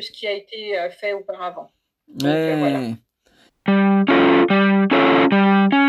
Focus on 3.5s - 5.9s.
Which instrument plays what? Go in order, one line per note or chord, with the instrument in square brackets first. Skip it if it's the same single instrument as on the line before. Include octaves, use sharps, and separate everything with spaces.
[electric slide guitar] G3
C#4 F4 A4 C#5
G3
C#4 F4 A4 C#5
G3
C#4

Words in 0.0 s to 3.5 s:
ce qui a été euh, fait auparavant. Euh,